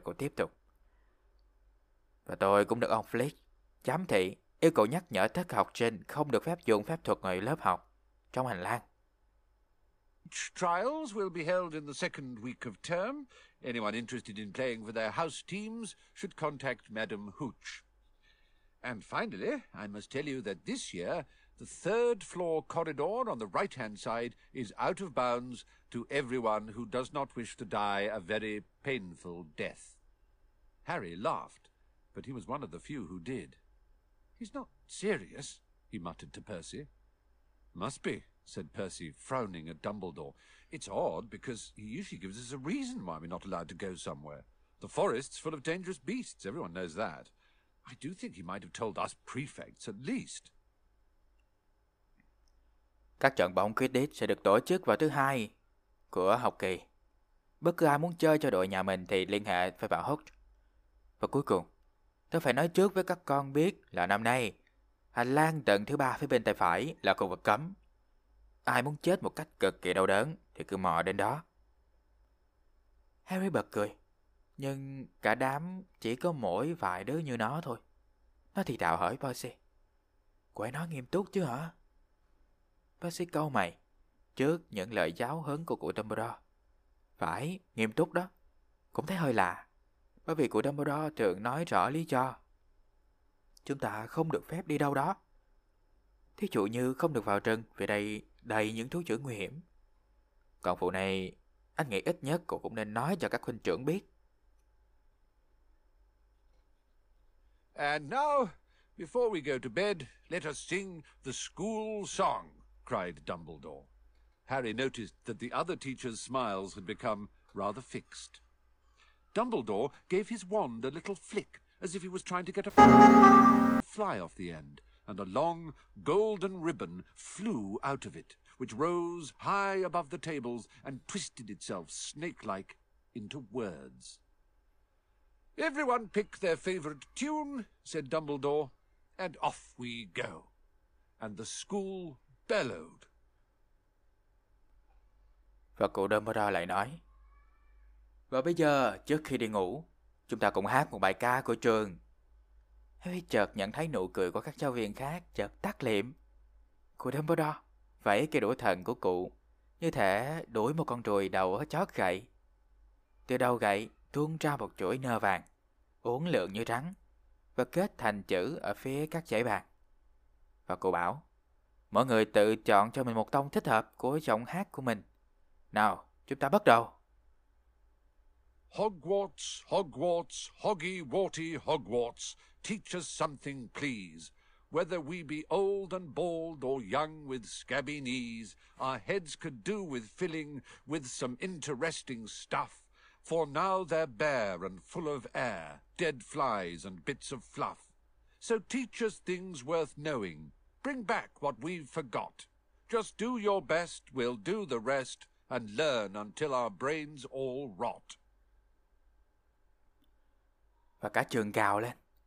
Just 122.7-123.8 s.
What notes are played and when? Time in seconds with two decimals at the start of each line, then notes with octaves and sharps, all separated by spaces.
122.77 F2 C3 G3 A#3 C#4 G#4
123.00 G#4
123.22 G4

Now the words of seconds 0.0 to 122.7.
cậu tiếp tục. Và tôi cũng được ông Flick giám thị yêu cầu nhắc nhở tất cả học sinh không được phép dùng phép thuật ngoài lớp học trong hành lang. Trials will be held in the second week of term. Anyone interested in playing for their house teams should contact Madam Hooch. And finally, I must tell you that this year, the third floor corridor on the right hand side is out of bounds to everyone who does not wish to die a very painful death. Harry laughed, but he was one of the few who did. He's not serious, he muttered to Percy. Must be, said Percy, frowning at Dumbledore. It's odd, because he usually gives us a reason why we're not allowed to go somewhere. The forest's full of dangerous beasts, everyone knows that. I do think he might have told us prefects at least. Các trận bóng Quidditch sẽ được tổ chức vào thứ hai của học kỳ. Bất cứ ai muốn chơi cho đội nhà mình thì liên hệ với bạn Hút. Và cuối cùng, tôi phải nói trước với các con biết là năm nay, hành lang tận thứ ba phía bên tay phải là khu vực cấm. Ai muốn chết một cách cực kỳ đau đớn thì cứ mò đến đó. Harry bật cười. Nhưng cả đám chỉ có mỗi vài đứa như nó thôi. Nó thì đạo hỏi Percy. Quậy nó nói nghiêm túc chứ hả? Percy câu mày trước những lời giáo hấn của cụ Dumbledore. Phải, nghiêm túc đó. Cũng thấy hơi lạ. Bởi vì cụ Dumbledore thường nói rõ lý do. Chúng ta không được phép đi đâu đó. Thí dụ như không được vào rừng vì đây đầy những thú chữ nguy hiểm. Còn vụ này, anh nghĩ ít nhất cô cũng nên nói cho các huynh trưởng biết. And now, before we go to bed, let us sing the school song, cried Dumbledore. Harry noticed that the other teachers' smiles had become rather fixed. Dumbledore gave his wand a little flick, as if he was trying to get a